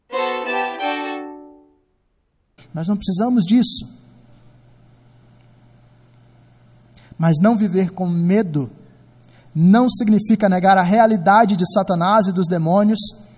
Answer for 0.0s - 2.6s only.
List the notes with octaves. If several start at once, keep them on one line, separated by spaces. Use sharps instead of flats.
B3 F#4 A4 C5
B3 E4 G4 A5
D4 F#4 A4 G5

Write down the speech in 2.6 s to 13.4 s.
Nós não precisamos disso. Mas não viver com medo não significa negar a realidade de Satanás e dos demônios